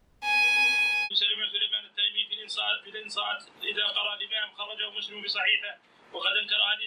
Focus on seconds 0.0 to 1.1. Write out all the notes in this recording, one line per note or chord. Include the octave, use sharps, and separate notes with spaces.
G#5